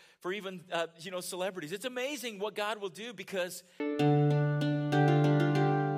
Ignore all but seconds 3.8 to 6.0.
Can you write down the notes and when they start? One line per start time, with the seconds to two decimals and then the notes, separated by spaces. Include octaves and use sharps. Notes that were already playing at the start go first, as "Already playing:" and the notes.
Already playing: D4 A4
3.99 D3
4.30 D4
4.61 D4
4.92 D3 G4
5.08 F4
5.24 G3 D4
5.40 F4
5.55 D3 G4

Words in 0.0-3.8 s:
for even uh, you know celebrities. It's amazing what God will do because